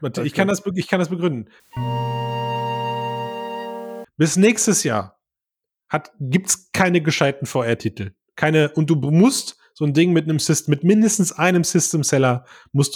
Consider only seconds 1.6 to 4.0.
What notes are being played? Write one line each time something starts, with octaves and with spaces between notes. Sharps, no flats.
B2 G3 A#3 A#5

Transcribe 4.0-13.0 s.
Bis nächstes Jahr hat, gibt's keine gescheiten VR-Titel. Keine, und du musst so ein Ding mit einem System, mit mindestens einem System-Seller musst